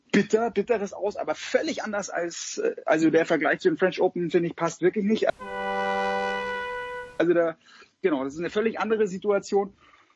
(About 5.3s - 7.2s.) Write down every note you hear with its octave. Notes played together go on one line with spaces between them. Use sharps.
G3 B4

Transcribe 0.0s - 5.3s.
Bitter, bitteres Aus, aber völlig anders als, äh, also der Vergleich zu den French Open, finde ich, passt wirklich nicht.